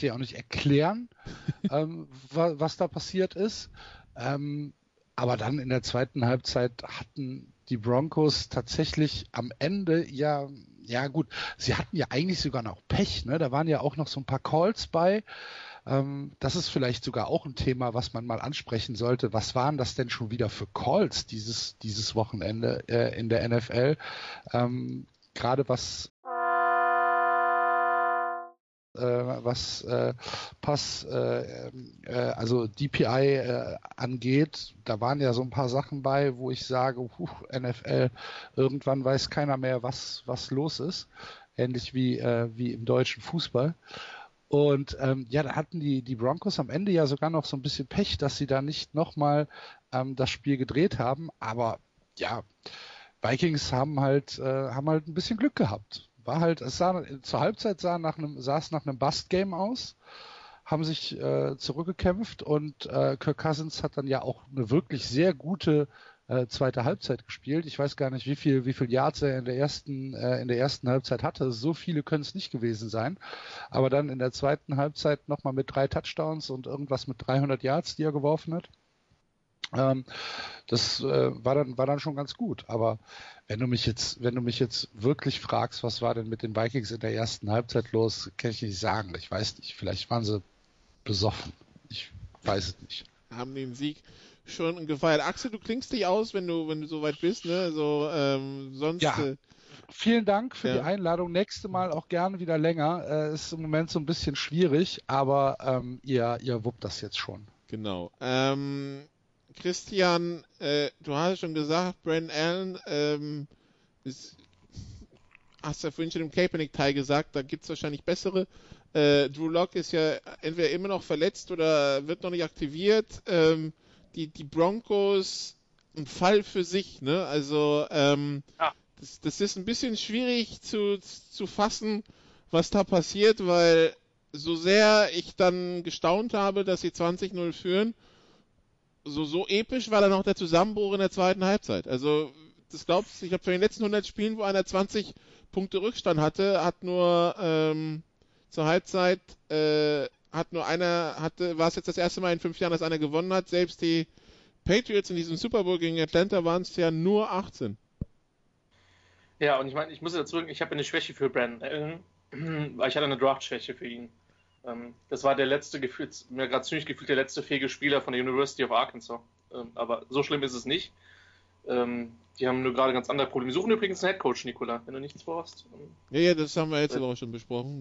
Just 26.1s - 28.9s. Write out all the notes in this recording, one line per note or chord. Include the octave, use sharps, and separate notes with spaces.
B3 F4